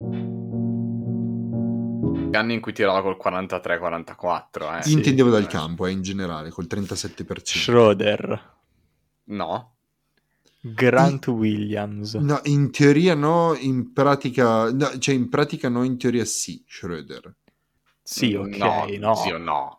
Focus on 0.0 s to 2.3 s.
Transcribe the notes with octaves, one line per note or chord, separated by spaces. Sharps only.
A#2 F#3 A#3
A#2 F#3 A#3
A#2 F#3 A#3
A#2 F#3 A#3
E2 C#3 E3